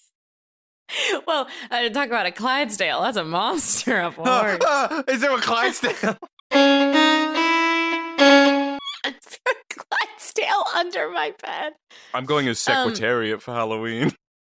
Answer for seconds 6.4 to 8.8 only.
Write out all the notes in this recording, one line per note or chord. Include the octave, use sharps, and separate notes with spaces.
C#4
D#4
E4
C#4